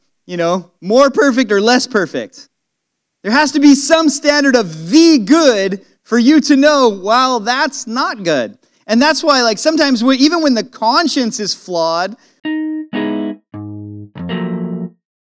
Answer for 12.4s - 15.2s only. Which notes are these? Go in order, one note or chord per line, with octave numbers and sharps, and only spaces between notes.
D#4
G#3 B3 D#4 E4 G#4
G#2
B1 F2
F3 F#3 A3 A#3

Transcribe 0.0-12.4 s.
you know, more perfect or less perfect. There has to be some standard of the good for you to know, well, that's not good. And that's why, like, sometimes even when the conscience is flawed,